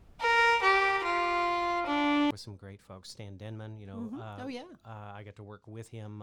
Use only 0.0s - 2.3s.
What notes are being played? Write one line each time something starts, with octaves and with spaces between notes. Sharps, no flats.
A#4
G4
F4
D4